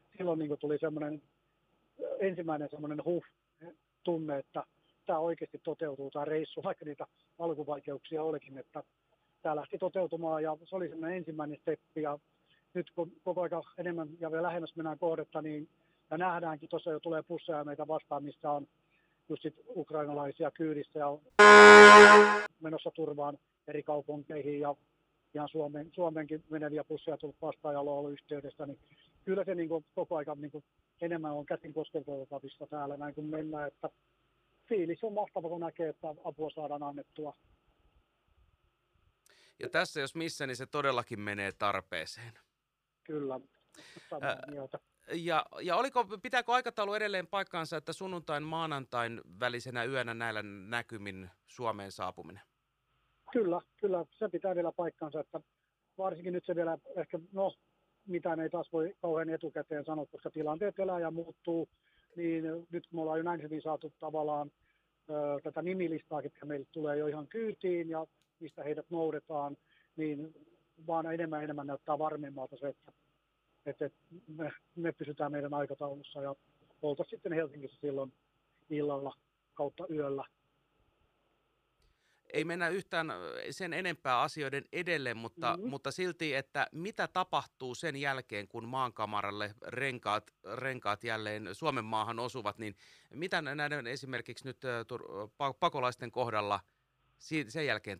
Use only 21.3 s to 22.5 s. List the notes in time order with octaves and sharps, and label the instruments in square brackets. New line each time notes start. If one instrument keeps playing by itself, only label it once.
[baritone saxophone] G#3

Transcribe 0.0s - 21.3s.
silloin niin tuli semmoinen ensimmäinen semmoinen huh tunne, että tämä oikeasti toteutuu tämä reissu, vaikka niitä alkuvaikeuksia olikin, että tämä lähti toteutumaan ja se oli semmoinen ensimmäinen steppi ja nyt kun koko aika enemmän ja vielä lähemmäs mennään kohdetta, niin ja nähdäänkin, tuossa jo tulee pusseja meitä vastaan, missä on just sit ukrainalaisia kyydissä ja